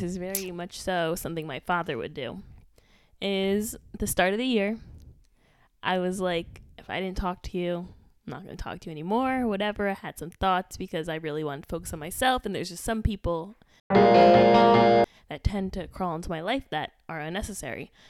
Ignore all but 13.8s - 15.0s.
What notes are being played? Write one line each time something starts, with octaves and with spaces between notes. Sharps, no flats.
G3
A#2 G#3
F3
A#2
A#3
A#2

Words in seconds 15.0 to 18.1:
that tend to crawl into my life that are unnecessary.